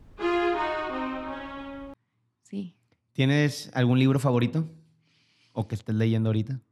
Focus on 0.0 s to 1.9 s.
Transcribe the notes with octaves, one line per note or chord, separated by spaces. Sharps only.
F4 G#4
D#4 F#4
C4 D#4
C#4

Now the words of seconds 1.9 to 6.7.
Sí. ¿Tienes algún libro favorito? ¿O que estés leyendo ahorita?